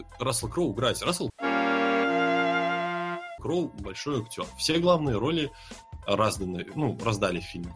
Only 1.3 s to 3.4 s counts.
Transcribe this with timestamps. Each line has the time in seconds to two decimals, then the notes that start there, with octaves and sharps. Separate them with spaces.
1.42 A#2 G3 A#3 C#4 C#5 F5
2.06 F3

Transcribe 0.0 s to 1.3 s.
Рассел Кроу играть? Рассел